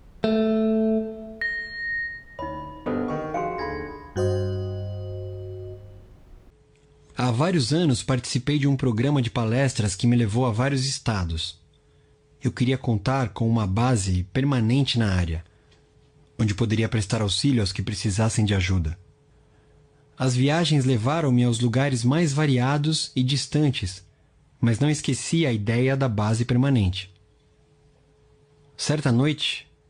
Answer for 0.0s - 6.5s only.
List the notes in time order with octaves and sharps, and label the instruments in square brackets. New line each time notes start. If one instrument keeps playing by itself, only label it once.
[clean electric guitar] A3
[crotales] A#6
[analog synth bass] D2 [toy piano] D#4 C#5 [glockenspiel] B5
[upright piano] G2 B2 [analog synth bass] B3 [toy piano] D4 A4 C5
[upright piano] D#3 C#6
[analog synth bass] F3 [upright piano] F#4 G#4 [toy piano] F5 G#5 C6 [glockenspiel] C#7
[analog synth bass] D#2 [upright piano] D3 G#4 B5 [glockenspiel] G#6 A#6
[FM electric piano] G2 F#4 C5 D#5